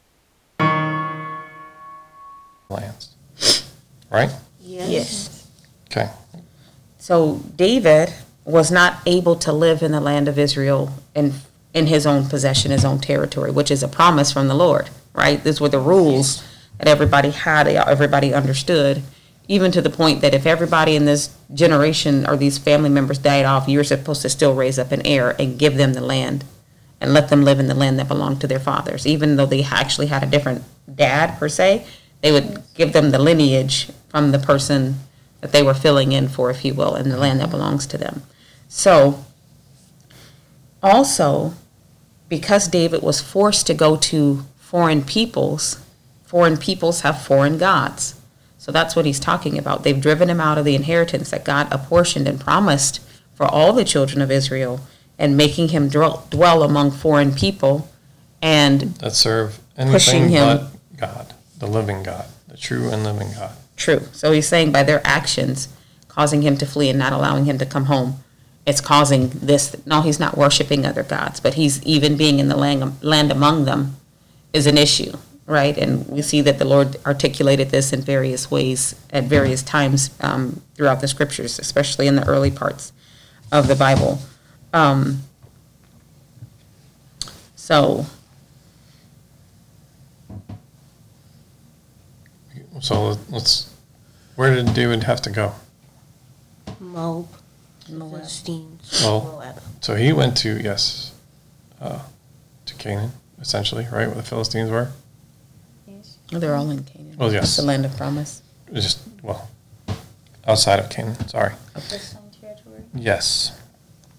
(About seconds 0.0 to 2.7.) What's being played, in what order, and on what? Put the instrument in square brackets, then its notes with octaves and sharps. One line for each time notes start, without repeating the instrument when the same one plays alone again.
[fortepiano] D#3 [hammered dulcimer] C#6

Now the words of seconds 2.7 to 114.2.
lands. Right? Yes. Okay. So David was not able to live in the land of Israel in in his own possession, his own territory, which is a promise from the Lord, right? These were the rules that everybody had, everybody understood, even to the point that if everybody in this generation or these family members died off, you were supposed to still raise up an heir and give them the land and let them live in the land that belonged to their fathers, even though they actually had a different dad per se. They would give them the lineage from the person that they were filling in for, if you will, and the land that belongs to them. So, also, because David was forced to go to foreign peoples, foreign peoples have foreign gods. So that's what he's talking about. They've driven him out of the inheritance that God apportioned and promised for all the children of Israel and making him dwell, dwell among foreign people and That serve Pushing anything him. The living God, the true and living God. True. So he's saying by their actions, causing him to flee and not allowing him to come home, it's causing this. No, he's not worshiping other gods, but he's even being in the land, land among them is an issue, right? And we see that the Lord articulated this in various ways at various times um, throughout the scriptures, especially in the early parts of the Bible. Um, so, So let's, where did David have to go? Moab. Moab. Philistines. Well, Moab. So he went to, yes, uh, to Canaan, essentially, right, where the Philistines were? Yes. Oh, They're all in Canaan. Well, yes. It's the land of promise. Just, well, outside of Canaan, sorry. This same territory. Yes.